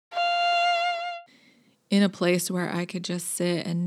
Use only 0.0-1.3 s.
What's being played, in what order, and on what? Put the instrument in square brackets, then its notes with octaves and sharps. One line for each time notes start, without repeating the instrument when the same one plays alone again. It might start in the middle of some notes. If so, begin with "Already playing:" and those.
[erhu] F5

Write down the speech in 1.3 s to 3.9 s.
in a place where I could just sit and